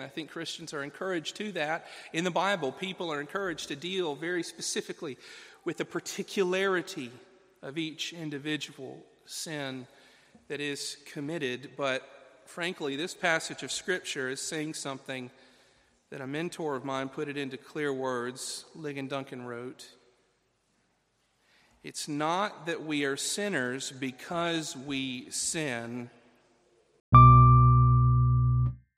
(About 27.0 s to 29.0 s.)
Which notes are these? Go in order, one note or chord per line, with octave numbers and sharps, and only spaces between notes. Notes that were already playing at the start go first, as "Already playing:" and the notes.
C2 B2 D6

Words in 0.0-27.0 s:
And I think Christians are encouraged to that. In the Bible, people are encouraged to deal very specifically with the particularity of each individual sin that is committed. But frankly, this passage of Scripture is saying something that a mentor of mine put it into clear words. Ligon Duncan wrote It's not that we are sinners because we sin,